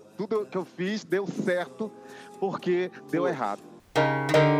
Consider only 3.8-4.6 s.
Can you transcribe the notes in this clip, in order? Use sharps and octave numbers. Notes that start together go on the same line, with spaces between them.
C#3 D#4 G4 A#4 D#5
D#3
D3 D#4 G4 A#4 D#5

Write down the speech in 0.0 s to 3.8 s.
tudo que eu fiz deu certo porque deu errado.